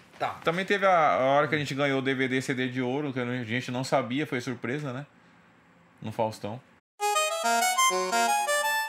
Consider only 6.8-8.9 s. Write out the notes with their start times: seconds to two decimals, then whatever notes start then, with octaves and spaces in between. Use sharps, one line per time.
7.01 G#4
7.15 D#5
7.31 E5
7.44 A#3
7.61 F#5
7.77 C6
7.91 F#3
8.12 A#3
8.28 G#5
8.48 D5
8.64 A5